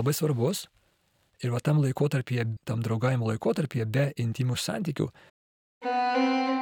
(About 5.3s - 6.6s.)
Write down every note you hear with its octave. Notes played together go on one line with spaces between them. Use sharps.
B3
C4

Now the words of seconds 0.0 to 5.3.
labai svarbus. Ir va tam laikotarpyje, tam draugavimo laikotarpyje be intimų santykių